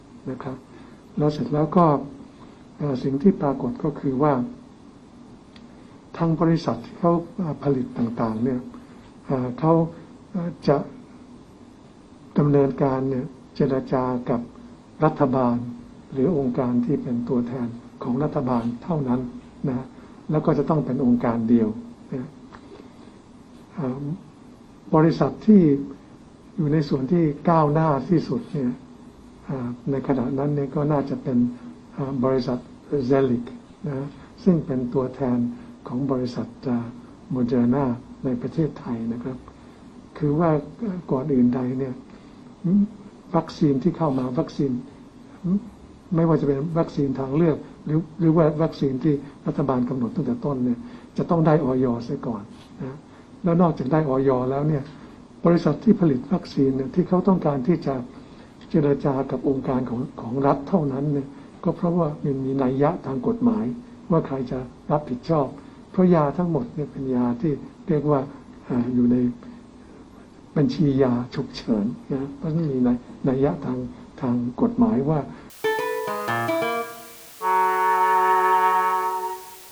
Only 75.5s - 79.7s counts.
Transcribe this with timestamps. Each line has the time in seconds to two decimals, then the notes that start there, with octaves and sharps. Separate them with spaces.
75.64 A4
75.79 B4
76.07 G#3
76.28 A#2
76.48 E4
76.62 A#3
77.42 F#3 F#4 A4 A#5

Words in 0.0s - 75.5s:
นะครับแล้วเสร็จแล้วก็สิ่งที่ปรากฏก็คือว่าทางบริษัทที่เขาผลิตต่างๆเนี่ยเขาจะดำเนินการเนี่ยเจรจากับรัฐบาลหรือองค์การที่เป็นตัวแทนของรัฐบาลเท่านั้นนะแล้วก็จะต้องเป็นองค์การเดียวนะบริษัทที่อยู่ในส่วนที่ก้าวหน้าที่สุดเนี่ยในขณะนั้นเนี่ยก็น่าจะเป็นบริษัทเซลิกนะซึ่งเป็นตัวแทนของบริษัทโมเดอร์นาในประเทศไทยนะครับคือว่าก่อนอื่นใดเนี่ยวัคซีนที่เข้ามาวัคซีนไม่ว่าจะเป็นวัคซีนทางเลือก หรือหรือว่าวัคซีนที่รัฐบาลกำหนดตั้งแต่ต้นเนี่ยจะต้องได้อย.เสียก่อนนะแล้วนอกจากได้อย.แล้วเนี่ยบริษัทที่ผลิตวัคซีนเนี่ยที่เขาต้องการที่จะเจรจากับองค์การของของรัฐเท่านั้นเนี่ยก็เพราะว่ามันมีนัยยะทางกฎหมายว่าใครจะรับผิดชอบเพราะยาทั้งหมดเนี่ยเป็นยาที่เรียกว่าออยู่ในบัญชียาฉุกเฉินนะเพราะมีนัยยะทางทางกฎหมายว่า